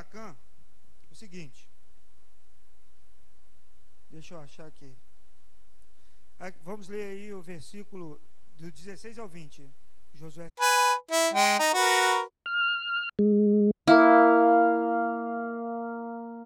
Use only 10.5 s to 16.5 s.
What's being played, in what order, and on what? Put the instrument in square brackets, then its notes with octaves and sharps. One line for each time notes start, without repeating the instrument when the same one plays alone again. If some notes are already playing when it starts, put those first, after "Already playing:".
[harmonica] B4 G#5
E4
G#3 G5
D#4
F#4 A#4 B4
[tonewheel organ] F6
G#3
[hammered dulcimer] A#3 F5 [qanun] E4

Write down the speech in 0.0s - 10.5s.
Acã o seguinte. Deixa eu achar aqui. Vamos ler aí o versículo do 16 ao 20. Josué